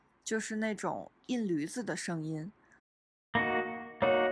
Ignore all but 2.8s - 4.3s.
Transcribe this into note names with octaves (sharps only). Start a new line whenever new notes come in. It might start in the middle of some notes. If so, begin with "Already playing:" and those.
A#3 D#4 F#4
A#3 D#4 F#4 C#5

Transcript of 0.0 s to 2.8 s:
就是那种印驴子的声音。